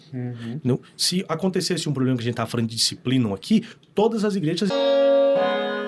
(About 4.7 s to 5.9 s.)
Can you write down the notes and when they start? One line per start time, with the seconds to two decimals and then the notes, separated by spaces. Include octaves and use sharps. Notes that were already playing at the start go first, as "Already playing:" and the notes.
Already playing: A#3 C#4
5.35 G#3 B3